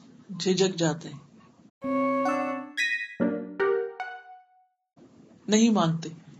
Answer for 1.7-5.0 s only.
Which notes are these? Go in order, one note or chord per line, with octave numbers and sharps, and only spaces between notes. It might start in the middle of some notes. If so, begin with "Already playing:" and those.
C4 C#5
D4 F#5 E6
G#6 A#6 B6 D#7
F#3 A#3 D4
G4 A#4 F#5
F#5